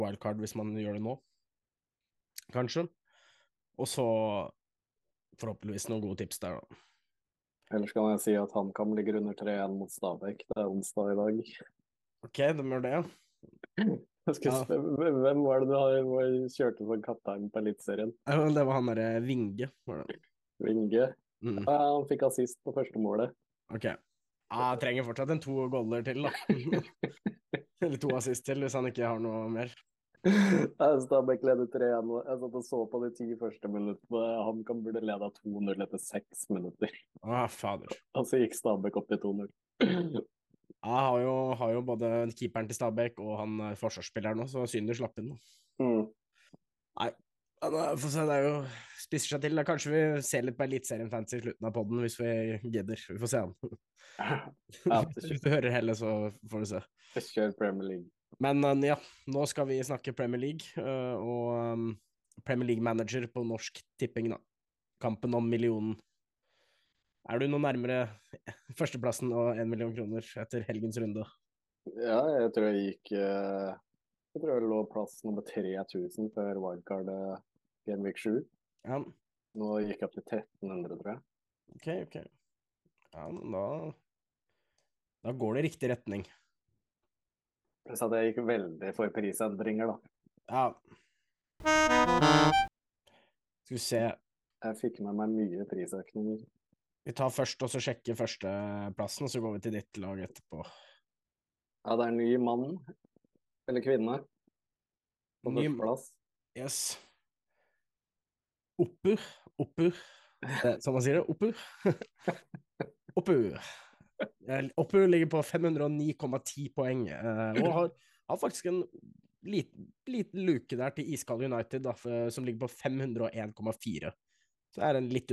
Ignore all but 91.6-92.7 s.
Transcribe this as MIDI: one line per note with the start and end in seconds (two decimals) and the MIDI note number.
91.65 91.87 63
91.88 92.04 59
91.88 92.04 63
92.06 92.16 53
92.06 92.16 59
92.20 92.47 50
92.20 92.47 51
92.51 92.61 79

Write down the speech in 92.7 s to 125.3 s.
Skal vi se Jeg fikk med meg mye prisøkninger. Vi tar først og så sjekker førsteplassen, og så går vi til ditt lag etterpå. Ja, det er en ny mann eller kvinne på Ny- førsteplass. Yes. Oppu. Oppu. Eh, Som man sier det. Oppur. Oppur. Oppur ligger på 509,10 poeng, eh, og har, har faktisk en liten, liten luke der til Iskald United, da, som ligger på 501,4. Så er den litt